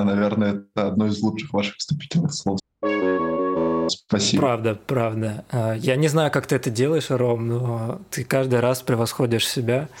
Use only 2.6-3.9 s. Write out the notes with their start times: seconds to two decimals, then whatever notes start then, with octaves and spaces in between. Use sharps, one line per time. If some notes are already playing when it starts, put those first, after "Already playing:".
2.83 G#2 C#5
3.01 F#2
3.19 E2
3.38 F#2
3.56 E2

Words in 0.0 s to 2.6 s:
Наверное, это одно из лучших ваших вступительных слов.